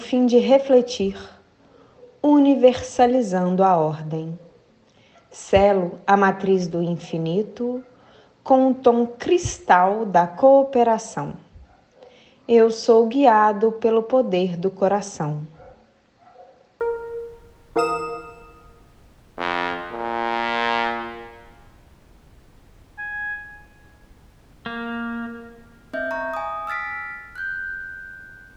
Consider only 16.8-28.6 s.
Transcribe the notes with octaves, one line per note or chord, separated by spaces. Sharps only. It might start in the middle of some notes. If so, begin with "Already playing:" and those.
A#4
E3 A#4 F5 D#6 E7
F2
A#2
G#5
A#3
C4 D#5 E5 G6
A#5 C#6
G#5 D#6
E6 F6 A6 B6 D7
F#6 G6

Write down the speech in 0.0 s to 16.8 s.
o fim de refletir, universalizando a ordem. Selo a matriz do infinito com o tom cristal da cooperação. Eu sou guiado pelo poder do coração.